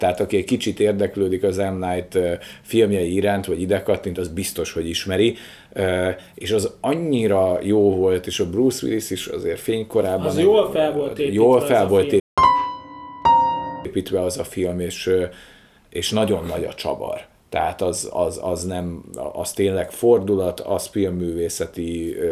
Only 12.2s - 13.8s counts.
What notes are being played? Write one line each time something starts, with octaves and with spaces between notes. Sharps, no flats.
C6
B5
A#5